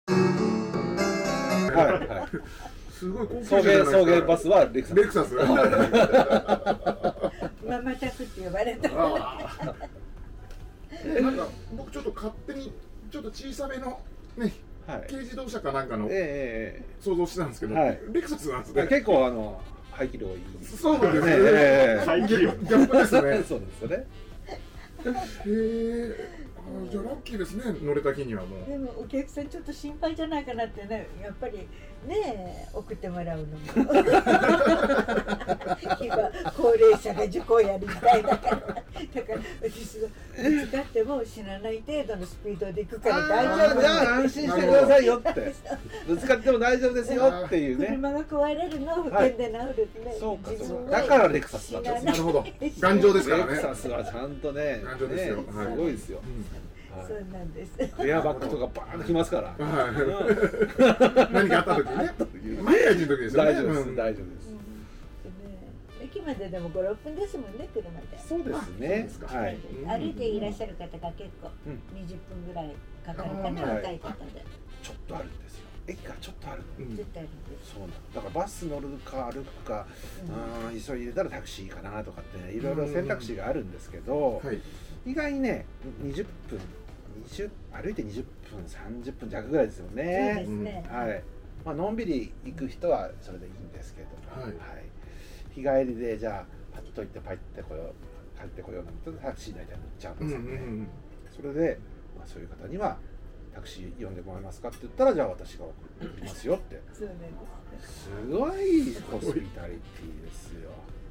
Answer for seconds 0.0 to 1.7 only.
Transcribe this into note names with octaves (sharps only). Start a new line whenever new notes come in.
A#2 D3 F#3
A2
A#1
G3 E4 F5
C4 C#4
F#3 D#5 F5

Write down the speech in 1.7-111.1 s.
はいはいすごい高級送迎送迎バスはレクサス。レクサス。ママタクって呼ばれた。なんか僕ちょっと勝手にちょっと小さめのねはい。軽自動車かなんかのえええ想像してたんですけど、はい。レクサスなんですね。ええ結構あの排気量いい。そうですね、ええ。排気量。ギャップですね。そうですよね。へえじゃあラッキーですね乗れた日にはもう。でもお客さんちょっと心配じゃないかなってねやっぱりね送ってもらうのも。今高齢者が受講やりたいだから。だから私がぶつかっても死なない程度のスピードで行くから大あ丈夫ーじゃあ安心してくださいよってぶつかっても大丈夫ですよっていうね。車が壊れるのを保険で治るってね、そうか自分はそうかだからレクサスだったんですなるほど。頑丈ですからね。レクサスはちゃんとね頑丈ですよ。ねはい。すごいですよそうなんです。エアバッグとかバーンときますから。はい。何かあった時にね。万が一の時ですよね。大丈夫です。うん。大丈夫です。ね 駅まででも56分ですもんね車でそうですね。あそうですか。はい。歩いていらっしゃる方が結構うん。20分ぐらい かかるかな、若い。方で。ちょっとあるんですよ。駅からちょっと歩くうん。絶対あるんですそうなのだからバス乗るか歩くか、うん、急いでたらタクシーかなとかってねいろいろ選択肢があるんですけど、はい。意外にね 20分 20歩いて20分30分弱ぐらいですよそうねですね、はい。まあのんびり行く人はそれでいいんですけども、はい。日帰りでじゃあパッと行ってパッてこよう帰ってこようなんてタクシー大体乗っちゃうんうんですよね、うんうんそれで、まあ、そういう方にはタクシー呼んでもらえますかって言ったらじゃあ私が送りますよって。すごいホスピタリティですよ